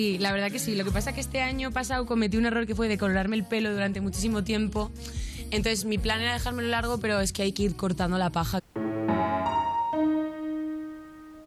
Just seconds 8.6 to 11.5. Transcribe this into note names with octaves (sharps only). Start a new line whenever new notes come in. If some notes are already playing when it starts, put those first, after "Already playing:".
A2
F#2
A#5
D#4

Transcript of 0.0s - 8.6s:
Sí, la verdad que sí. Lo que pasa es que este año pasado cometí un error que fue decolorarme el pelo durante muchísimo tiempo. Entonces mi plan era dejármelo largo, pero es que hay que ir cortando la paja